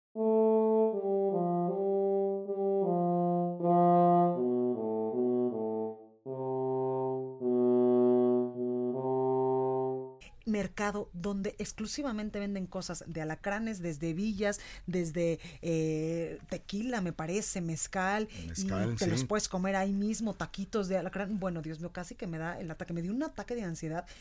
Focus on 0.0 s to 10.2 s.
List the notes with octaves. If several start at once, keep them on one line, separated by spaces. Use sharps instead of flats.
A3
G3
F3
G3
G3
F3
F3
B2
A2
B2
A2
C3
B2
B2
C3